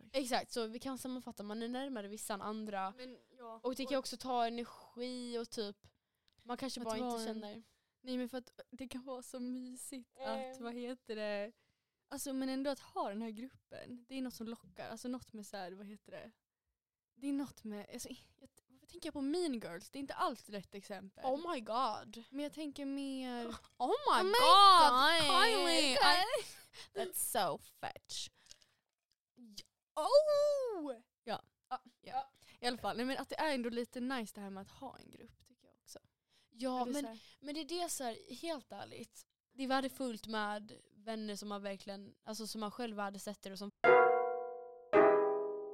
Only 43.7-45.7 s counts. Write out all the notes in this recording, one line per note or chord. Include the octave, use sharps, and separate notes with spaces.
F#4 A#4 B4 F5
E4 G4 G#4 D#5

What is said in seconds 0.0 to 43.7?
Exakt, så vi kan sammanfatta. Man är närmare vissa än andra. Men, ja. Och det kan också ta energi och typ man kanske bara inte en- känner Nej men för att det kan vara så mysigt att, Mm. vad heter det, alltså men ändå att ha den här gruppen. Det är något som lockar, alltså något med så här, vad heter det, det är något med, alltså, jag, varför tänker jag på Mean Girls? Det är inte alls rätt exempel. Oh my god. men jag tänker mer, Oh my, Oh my god, God. Kylie! I, that's so fetch. oh! Ja. Ja. Ja. I alla fall, nej, men att det är ändå lite nice det här med att ha en grupp. Ja Eller men, men det är det så här, helt ärligt. Det är värdefullt med vänner som man verkligen, alltså som man själv värdesätter och som